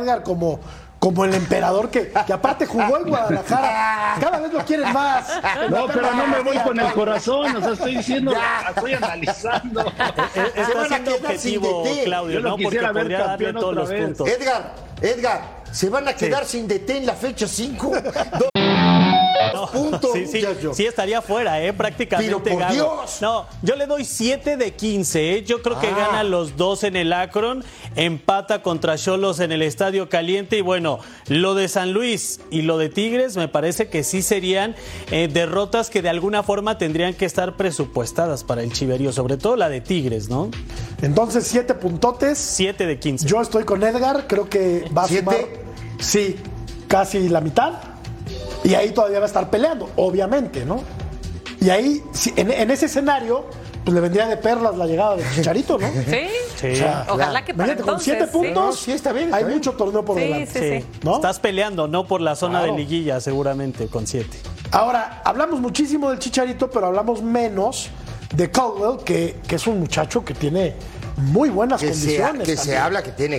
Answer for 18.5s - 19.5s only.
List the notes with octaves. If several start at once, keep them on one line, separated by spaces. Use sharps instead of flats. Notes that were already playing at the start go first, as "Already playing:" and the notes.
E3 G3
F2
F#2 F#3
F#5
C#5 E5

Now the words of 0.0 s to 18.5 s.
Edgar, como, como el emperador que, que aparte jugó en Guadalajara. Cada vez lo quieren más. No, pero no me voy con el corazón, o sea, estoy diciendo, estoy analizando. Está van a siendo objetivo. Claudio, Yo lo ¿no? Porque podría darle todos los puntos. Edgar, Edgar, ¿se van a quedar sin DT en la fecha 5? Dos